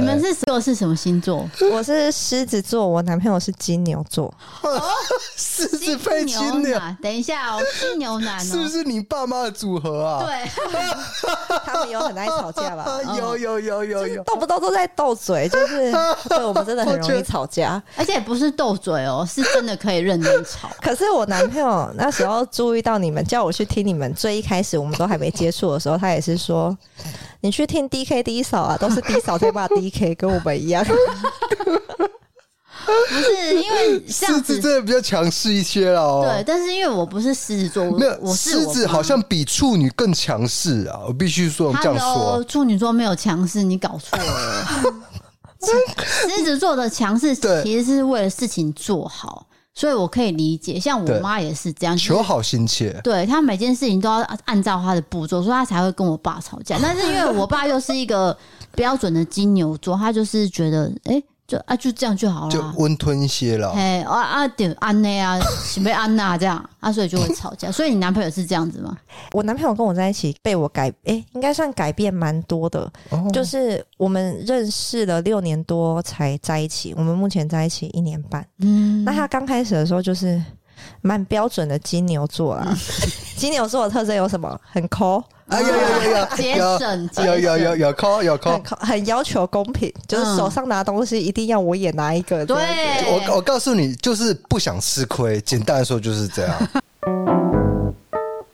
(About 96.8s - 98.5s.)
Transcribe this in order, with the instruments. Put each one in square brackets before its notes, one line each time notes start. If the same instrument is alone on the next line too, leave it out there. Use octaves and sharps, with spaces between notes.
[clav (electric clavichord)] F#3 D5
F3 F#3 C4 D4 E4 F4
G1 G#2 B4
A4 D#5